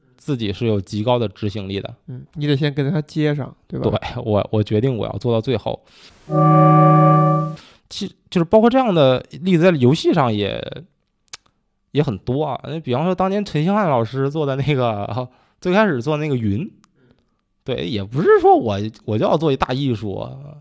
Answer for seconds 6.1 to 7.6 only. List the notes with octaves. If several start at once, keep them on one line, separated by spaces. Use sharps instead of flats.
D#3 F#3 F#4 C#5 D5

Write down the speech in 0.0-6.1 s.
自己是有极高的执行力的。嗯，你得先跟他接上，对吧？对我，我决定我要做到最后。